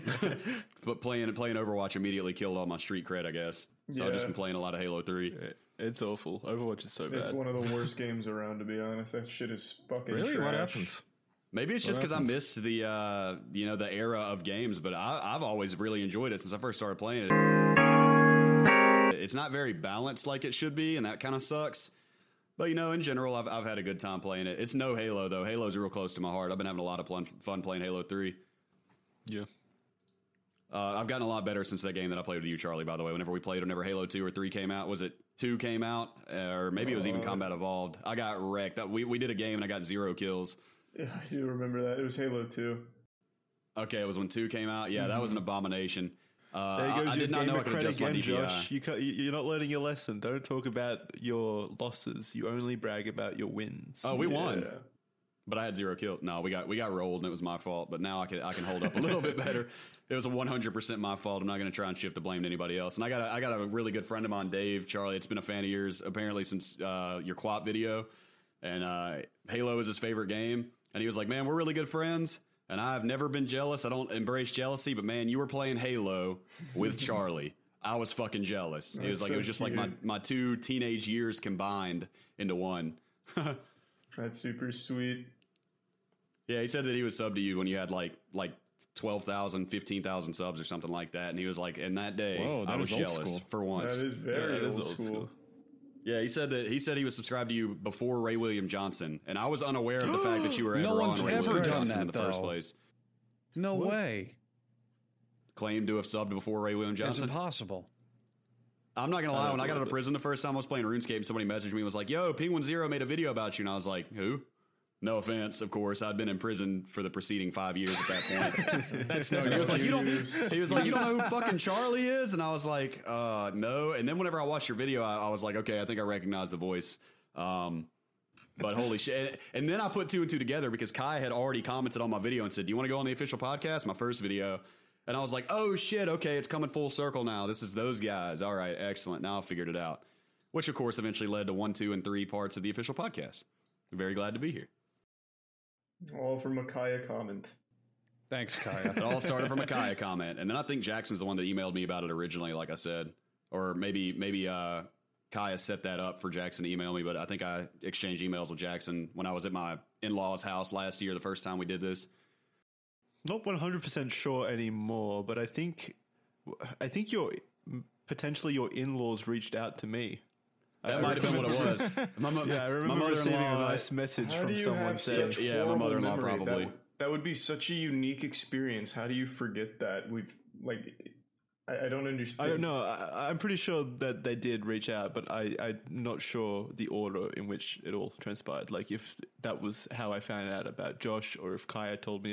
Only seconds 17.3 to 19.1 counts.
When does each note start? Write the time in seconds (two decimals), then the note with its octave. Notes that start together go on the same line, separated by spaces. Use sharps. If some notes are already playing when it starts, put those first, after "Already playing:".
Already playing: D#3 G#3 C#4 F4 C5
17.77 D#3 A#3 C#4 G#4 C#5
18.65 G#3 C4 G4 A#4 C#5